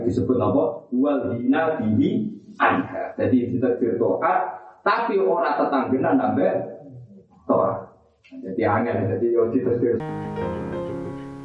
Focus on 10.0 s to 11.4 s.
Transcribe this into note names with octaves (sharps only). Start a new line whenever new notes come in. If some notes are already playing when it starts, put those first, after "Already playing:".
Already playing: D#3
G#2
G#2
A#4
F2 C5
C#3
F3 C5
C#3
C#3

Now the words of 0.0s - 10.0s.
disebut apa? Wal hina bihi anha. Jadi ditetir toat, tapi ora tetanggenan sampai toat. Jadi angin, jadi yo ditetir